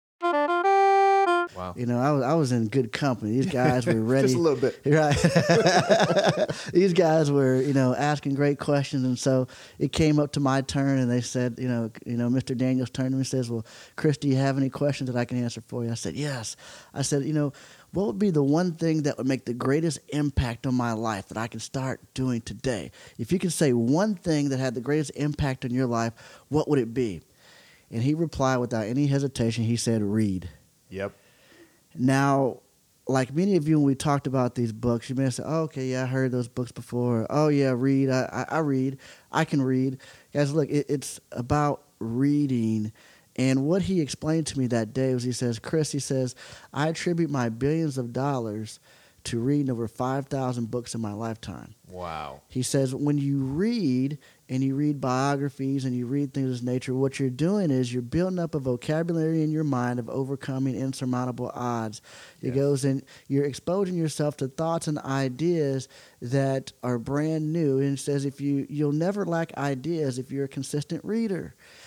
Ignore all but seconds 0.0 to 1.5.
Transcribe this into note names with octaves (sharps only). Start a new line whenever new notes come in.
F4
D4
F4
G4
F4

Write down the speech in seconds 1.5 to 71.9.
Wow. You know, I was I was in good company. These guys were ready. Just a little bit. Right. These guys were, you know, asking great questions, and so it came up to my turn, and they said, you know, you know, Mr. Daniels turned to me and says, "Well, Chris, do you have any questions that I can answer for you?" I said, "Yes." I said, "You know, what would be the one thing that would make the greatest impact on my life that I can start doing today? If you could say one thing that had the greatest impact on your life, what would it be?" And he replied without any hesitation. He said, "Read." Yep. Now, like many of you, when we talked about these books, you may say, oh, okay, yeah, I heard those books before. Oh, yeah, read. I, I, I read. I can read. Guys, look, it, it's about reading. And what he explained to me that day was he says, Chris, he says, I attribute my billions of dollars to reading over 5,000 books in my lifetime. Wow. He says when you read and you read biographies and you read things of this nature, what you're doing is you're building up a vocabulary in your mind of overcoming insurmountable odds. It Yes. goes and you're exposing yourself to thoughts and ideas that are brand new. And it says if you you'll never lack ideas if you're a consistent reader.